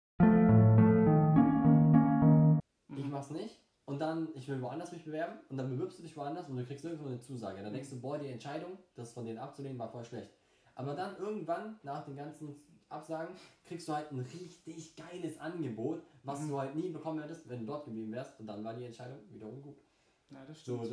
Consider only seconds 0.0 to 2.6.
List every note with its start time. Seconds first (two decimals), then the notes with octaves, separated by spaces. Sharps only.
0.20 F3 A3
0.49 A2
0.78 F3 A3
1.07 D#3
1.36 A#3 C#4
1.65 D#3
1.94 A#3 C#4
2.22 D#3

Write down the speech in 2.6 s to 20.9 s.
ich Mhm. mach's nicht. und dann, ich will woanders mich bewerben und dann bewirbst du dich woanders und du kriegst irgendwo eine Zusage. Dann denkst du, boah, die Entscheidung, das von denen abzulehnen, war voll schlecht. Aber dann irgendwann, nach den ganzen Absagen, kriegst du halt ein richtig geiles Angebot, was Mhm. du halt nie bekommen hättest, wenn du dort geblieben wärst. Und dann war die Entscheidung wiederum gut. Ja, das So, stimmt.